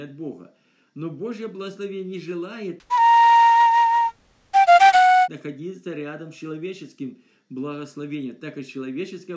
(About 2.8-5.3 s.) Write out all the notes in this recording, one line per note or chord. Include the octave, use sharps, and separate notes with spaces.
B5
A#5
G5
F5
G5
F#5